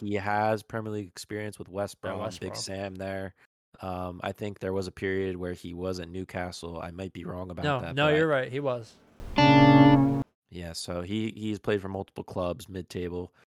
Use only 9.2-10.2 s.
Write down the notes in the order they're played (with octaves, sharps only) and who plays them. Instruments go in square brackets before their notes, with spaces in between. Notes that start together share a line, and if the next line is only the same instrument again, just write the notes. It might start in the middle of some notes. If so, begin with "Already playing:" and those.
[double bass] A#2 C#3 [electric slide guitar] D4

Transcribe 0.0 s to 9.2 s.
he has Premier League experience with West Yeah, Brom, West Big Brom. Sam there. Um, I think there was a period where he was at Newcastle. I might be wrong about no, that. no, but I- you're right. He was.